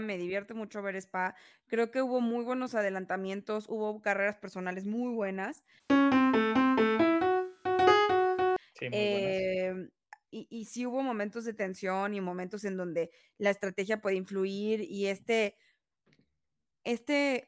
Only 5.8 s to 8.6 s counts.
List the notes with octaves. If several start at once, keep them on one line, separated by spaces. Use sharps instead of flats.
C#4
C4
A3
C4
A3
E4
F#4
F#4
F#4
G#4
F#4
F#4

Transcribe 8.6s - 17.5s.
Sí, muy buenas. eh, y, y sí hubo momentos de tensión y momentos en donde la estrategia puede influir y este, este,